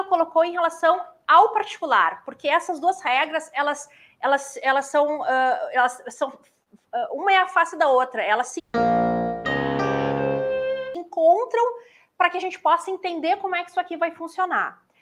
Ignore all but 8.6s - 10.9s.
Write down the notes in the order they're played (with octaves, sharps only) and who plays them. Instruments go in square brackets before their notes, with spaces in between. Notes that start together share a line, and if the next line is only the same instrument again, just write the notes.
[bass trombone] A#1 [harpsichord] A#3
[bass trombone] C#2 [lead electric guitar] B3 C#5 [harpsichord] D#5
[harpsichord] G4 [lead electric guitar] C5 D#5
[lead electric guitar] C5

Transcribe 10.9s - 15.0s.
encontram para que a gente possa entender como é que isso aqui vai funcionar.